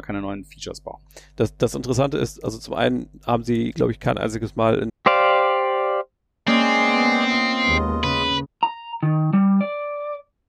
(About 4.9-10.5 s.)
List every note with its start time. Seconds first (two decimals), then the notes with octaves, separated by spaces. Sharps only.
5.06 G4 C5 D5 F5
6.47 G#3 A#3 C4 C#4 G#4 D5
6.82 B3
7.30 F4 D#5
7.64 D#2 G#3 B3
8.04 C#3 B4
8.63 A#5
9.03 D#3
9.33 G3
9.61 D5